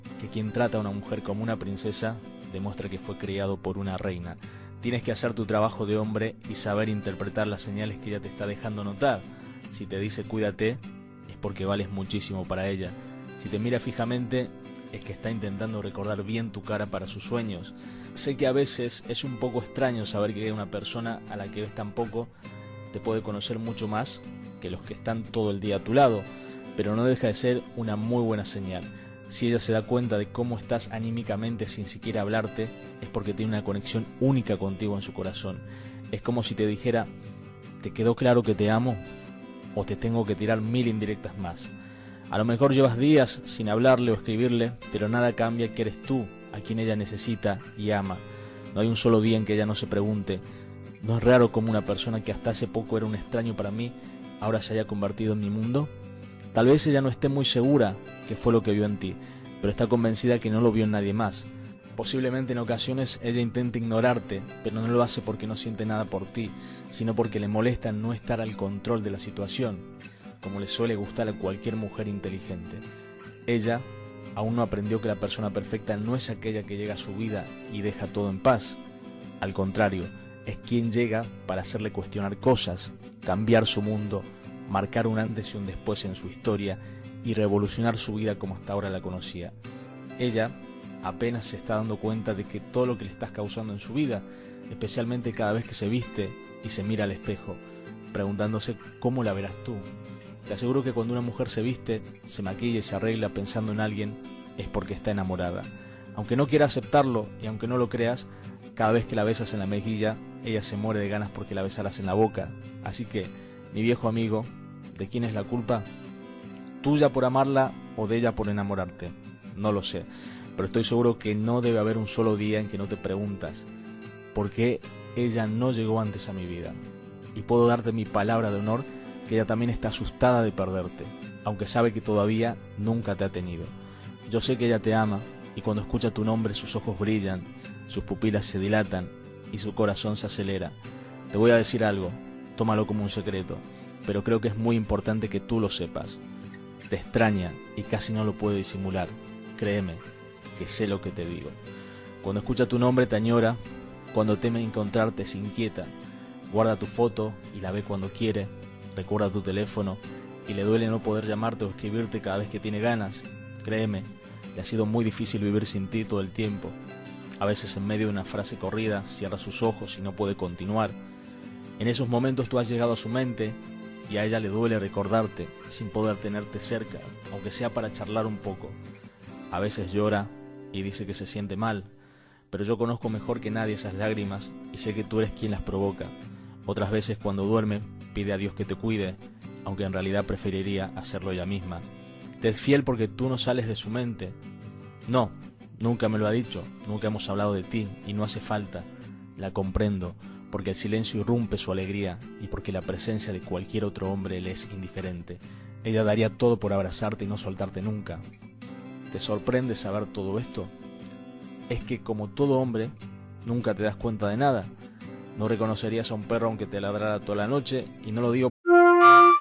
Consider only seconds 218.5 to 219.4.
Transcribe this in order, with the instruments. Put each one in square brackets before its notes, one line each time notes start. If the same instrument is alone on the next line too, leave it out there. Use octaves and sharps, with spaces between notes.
[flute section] F4 F6
[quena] D6